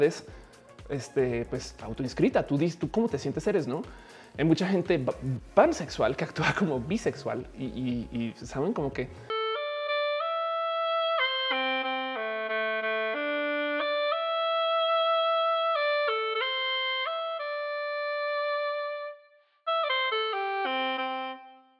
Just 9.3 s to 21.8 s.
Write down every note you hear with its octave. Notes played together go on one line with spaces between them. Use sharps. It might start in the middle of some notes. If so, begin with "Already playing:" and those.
Already playing: A4
D5
D5
E5
C5
C4
C4
A3
A3
A3
D4
D5
E5
D5
A4
A4
C5
E5
D5
E5
D5
C5
A4
G4
C4
C4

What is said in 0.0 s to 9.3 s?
es este, pues autoinscrita. Tú dices, tú cómo te sientes eres, no? Hay mucha gente pansexual que actúa como bisexual y, saben como que